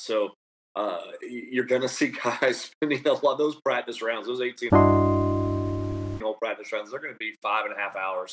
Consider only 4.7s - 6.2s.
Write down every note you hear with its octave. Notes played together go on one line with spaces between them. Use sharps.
G2 D4 E4 F#4 D#5 C6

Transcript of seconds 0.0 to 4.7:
So uh, you're going to see guys spending a lot of those practice rounds, those 18